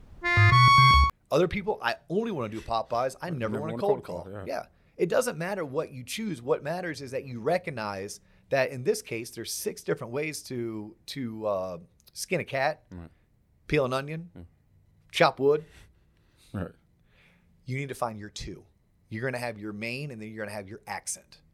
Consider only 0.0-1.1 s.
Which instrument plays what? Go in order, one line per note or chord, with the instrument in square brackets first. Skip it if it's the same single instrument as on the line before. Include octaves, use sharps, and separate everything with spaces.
[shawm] F4
[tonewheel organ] G#2
[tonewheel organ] B2 [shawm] C#6
[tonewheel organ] C3
C#2